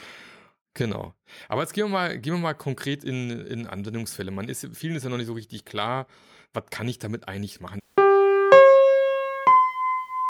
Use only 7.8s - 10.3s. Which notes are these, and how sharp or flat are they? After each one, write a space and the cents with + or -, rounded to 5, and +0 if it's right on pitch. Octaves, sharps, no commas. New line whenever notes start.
G4 +10
C#5 -45
C6 -40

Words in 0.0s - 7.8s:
Genau. Aber jetzt gehen wir mal, gehen wir mal konkret in, in Anwendungsfälle. Man ist, vielen ist ja noch nicht so richtig klar, was kann ich damit eigentlich machen?